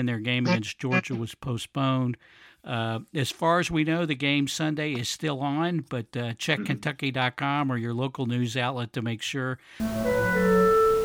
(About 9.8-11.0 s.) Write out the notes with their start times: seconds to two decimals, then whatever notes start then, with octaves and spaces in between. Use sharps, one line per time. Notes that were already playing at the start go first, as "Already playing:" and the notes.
Already playing: A3
9.88 A2
10.04 F#3 B4
10.20 F#3
10.35 A4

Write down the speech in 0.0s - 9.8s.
Their game against Georgia was postponed. Uh, as far as we know, the game Sunday is still on, but uh, check mm-hmm. Kentucky.com or your local news outlet to make sure.